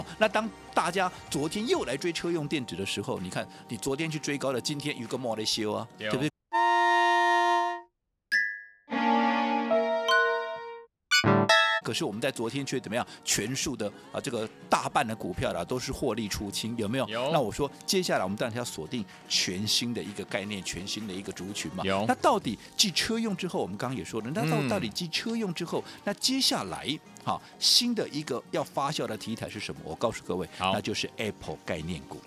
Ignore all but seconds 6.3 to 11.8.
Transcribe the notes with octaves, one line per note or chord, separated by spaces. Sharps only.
F4 A#5
G#6 A6 B6
A#3 C#4 D4
A#4 E5
C6 F#6
D6 F#6 C#7 D#7
A2 D3 G3
E5 A5 G#6 A#6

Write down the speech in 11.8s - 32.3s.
可是我们在昨天却怎么样？全数的啊，这个大半的股票啦，都是获利出清，有没有？有。那我说接下来我们当然要锁定全新的一个概念，全新的一个族群嘛。有。那到底继车用之后，我们刚刚也说了，那到到底继车用之后，嗯、那接下来好新的一个要发酵的题材是什么？我告诉各位，那就是 Apple 概念股。